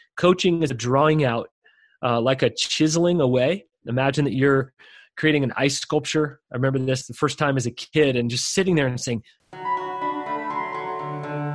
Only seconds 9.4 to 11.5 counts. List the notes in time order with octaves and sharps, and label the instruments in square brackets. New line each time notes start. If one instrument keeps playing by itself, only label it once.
[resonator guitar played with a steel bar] F#3
[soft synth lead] B5
[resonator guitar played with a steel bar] F#4
[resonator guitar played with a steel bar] D4 [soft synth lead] B5
[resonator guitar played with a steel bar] A3 [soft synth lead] B5
[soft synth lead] B5
[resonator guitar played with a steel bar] F#3 [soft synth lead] C6
[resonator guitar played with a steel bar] F#3
D3
D3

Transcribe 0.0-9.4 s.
Coaching is a drawing out, uh, like a chiseling away. Imagine that you're creating an ice sculpture. I remember this the first time as a kid and just sitting there and saying,